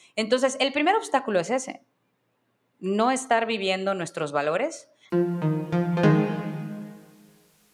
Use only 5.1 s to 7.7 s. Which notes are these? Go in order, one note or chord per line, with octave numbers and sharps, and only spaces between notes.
F3
D#3
F3
F3
D#3 G#3